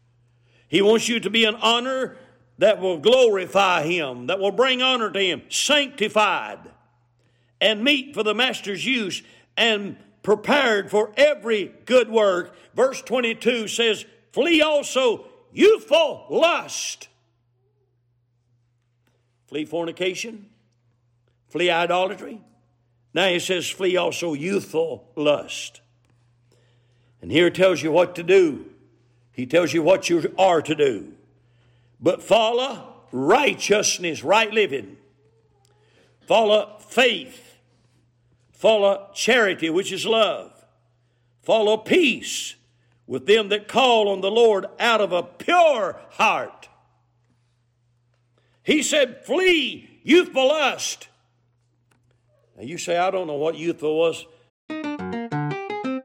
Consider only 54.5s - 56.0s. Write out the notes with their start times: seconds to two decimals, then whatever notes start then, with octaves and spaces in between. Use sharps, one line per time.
54.70 D#4
54.84 D4
54.99 F#2
55.13 A#3
55.32 D3
55.51 G4
55.70 G#4
55.84 C4